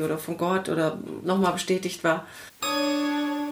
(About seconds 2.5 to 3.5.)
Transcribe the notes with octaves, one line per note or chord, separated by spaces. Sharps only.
D4 C#5 D#6